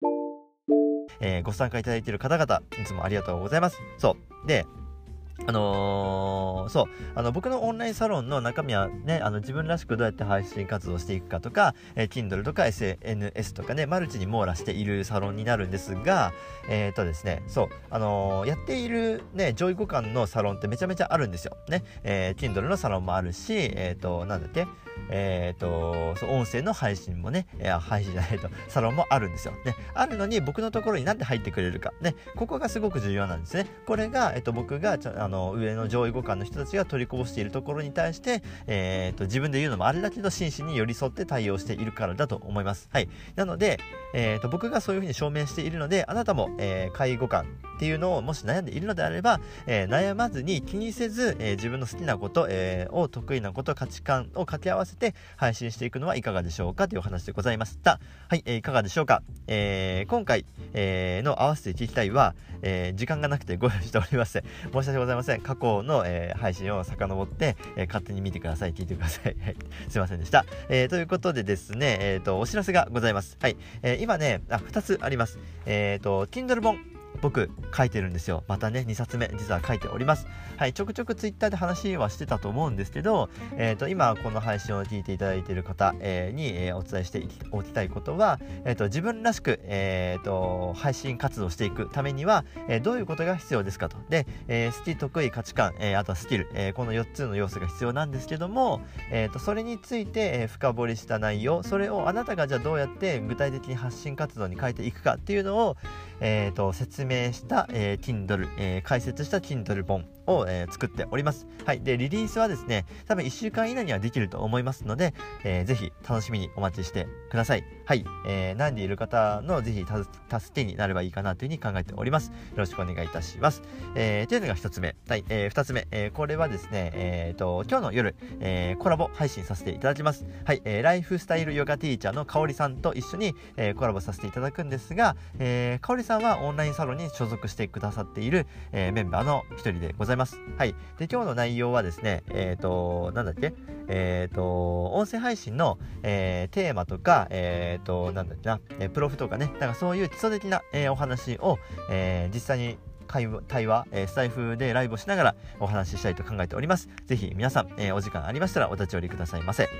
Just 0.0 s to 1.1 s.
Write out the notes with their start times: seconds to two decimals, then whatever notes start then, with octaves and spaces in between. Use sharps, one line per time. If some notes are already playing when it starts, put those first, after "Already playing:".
0.02 D4 F4 A#4 D5 A5
0.68 D4 A4 E5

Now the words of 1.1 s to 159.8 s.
えご参加いただいている方々、いつもありがとうございます。そう。で、あのー、そう、あの、僕のオンラインサロンの中身はね、あの、自分らしくどうやって配信活動していくかとか、えー、Kindle とか SNS とかね、マルチに網羅しているサロンになるんですが、えっ、ー、とですね、そう、あのー、やっているね、上位互換のサロンってめちゃめちゃあるんですよ。ね、えー、Kindle のサロンもあるし、えっ、と、なんだっけ、えっ、と、そ、音声の配信もね、いや、配信じゃないと、サロンもあるんですよ。ね、あるのに僕のところになんで入ってくれるか。ね、ここがすごく重要なんですね。これが、えっ、と、僕があの上の上位互換の人たちが取りこぼしているところに対して、えーと、自分で言うのもあれだけど真摯に寄り添って対応しているからだと思います。はい、なので、えーと、僕がそういうふうに証明しているのであなたも、えー、介護官っていうのをもし悩んでいるのであれば、えー、悩まずに気にせず、えー、自分の好きなこと、えー、を得意なこと価値観を掛け合わせて配信していくのはいかがでしょうかというお話でございました。はい、えー、いかがでしょうか、えー、今回、えー、の合わせて聞きたいは、えー、時間がなくてご用意しておりません。申し訳ございません。過去の、えー、配信を遡って、えー、勝手に見てください。聞いてください。はい。すいませんでした。えー、ということでですね、えっ、ー、と、お知らせがございます。はい。えー、今ね、あ、2つあります。えっ、ー、と、Kindle 本。僕書いてるんですよ。またね、2冊目、実は書いております。はい、ちょくちょく Twitter で話はしてたと思うんですけど、え、ー、と、今この配信を聞いていただいている方、えー、に、えー、お伝えしておきたいことは、えっ、と、自分らしく、えっ、と、配信活動していくためには、えどういうことが必要ですかと。で、え好き、得意、価値観、えあとはスキル、えこの4つの要素が必要なんですけども、えっ、と、それについて、え深掘りした内容、それをあなたがじゃあどうやって具体的に発信活動に変えていくかっていうのを、えっ、と、説明した、えー、Kindle、えー、解説した Kindle 本 を、えー、作っております。はい。で、リリースはですね、多分1週間以内にはできると思いますので、えー、ぜひ楽しみにお待ちしてください。はい。えー、悩んでいる方のぜひ助けになればいいかなというふうに考えております。よろしくお願いいたします。えー、というのが1つ目。はい。えー、2つ目。えー、これはですね、えー、と、今日の夜、えー、コラボ配信させていただきます。はい。えー、ライフスタイルヨガティーチャーのかおりさんと一緒に、えー、コラボさせていただくんですが、えー、かおりさんはオンラインサロンに所属してくださっている、えー、メンバーの一人でございます。はい。で、今日の内容はですね、えっ、ー、と、なんだっけ？えっ、ー、と、音声配信の、えー、テーマとか、えっ、と、なんだっけな、えプロフとかね、なんかそういう基礎的な、えお話を、え実際に会話、対話、えー、スタイフでライブをしながらお話ししたいと考えております。ぜひ皆さん、えー、お時間ありましたらお立ち寄りくださいませ。